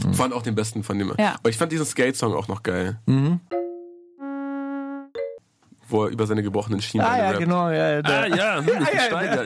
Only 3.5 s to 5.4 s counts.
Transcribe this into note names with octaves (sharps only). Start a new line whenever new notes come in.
F4 C#5 F5
C#4
A#4 C#5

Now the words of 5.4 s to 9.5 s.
Wo er über seine gebrochenen Schienen ah ja, rappt. genau. Ja, der, Ah ja, hm, ich bin ja, Steiger.